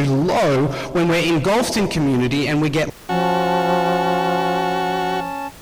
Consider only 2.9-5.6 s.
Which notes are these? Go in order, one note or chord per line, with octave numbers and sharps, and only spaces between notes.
F3 C#4 F#4 A5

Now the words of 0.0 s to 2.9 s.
low, when we're engulfed in community and we get